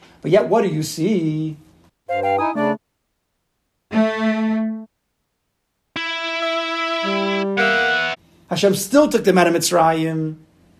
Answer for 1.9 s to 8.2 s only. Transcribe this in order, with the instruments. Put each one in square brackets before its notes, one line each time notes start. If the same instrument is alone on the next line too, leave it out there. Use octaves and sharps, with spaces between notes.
[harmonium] G2 [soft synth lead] C5 [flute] F5
[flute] F5 [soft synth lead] G5
[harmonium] D#4 E4 [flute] G#5 [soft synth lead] D#6
[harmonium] C#3 D4 [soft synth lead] A3 [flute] D5
[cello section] A3
[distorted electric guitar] E4
[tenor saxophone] E5
[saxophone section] G3
[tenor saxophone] A#3 [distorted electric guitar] B3 E5 [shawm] F#5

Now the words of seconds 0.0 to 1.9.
But yet, what do you see?